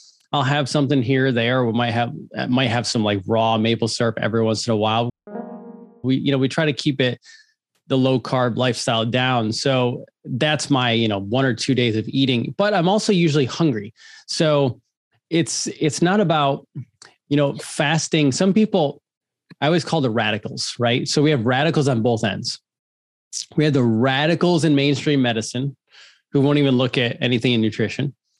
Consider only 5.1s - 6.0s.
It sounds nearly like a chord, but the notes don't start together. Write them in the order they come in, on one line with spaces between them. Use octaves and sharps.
G#3 F#3 A#3 B3